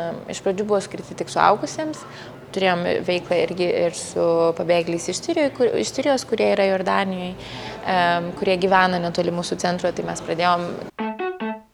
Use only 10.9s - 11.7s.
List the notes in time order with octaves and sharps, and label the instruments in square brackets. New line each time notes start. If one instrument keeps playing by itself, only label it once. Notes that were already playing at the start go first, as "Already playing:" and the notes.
[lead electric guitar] A3
F#4
A3